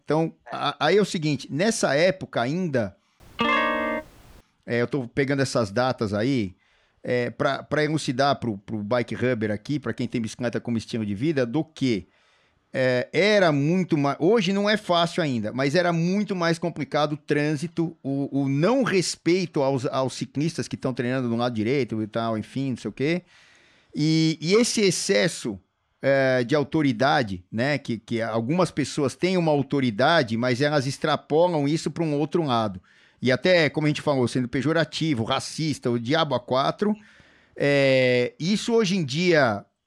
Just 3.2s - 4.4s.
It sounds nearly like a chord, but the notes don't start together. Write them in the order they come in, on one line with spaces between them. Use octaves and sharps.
A#3 D4 C5 C#5 D#4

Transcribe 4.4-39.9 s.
é, eu tô pegando essas datas aí, é, para elucidar pro, pro Bike Rubber aqui, para quem tem bicicleta como estilo de vida, do que é, era muito mais. Hoje não é fácil ainda, mas era muito mais complicado o trânsito, o, o não respeito aos, aos ciclistas que estão treinando do lado direito e tal, enfim, não sei o quê. E, e esse excesso é, de autoridade, né? Que, que algumas pessoas têm uma autoridade, mas elas extrapolam isso para um outro lado. E até, como a gente falou, sendo pejorativo, racista, o diabo a quatro. É, isso hoje em dia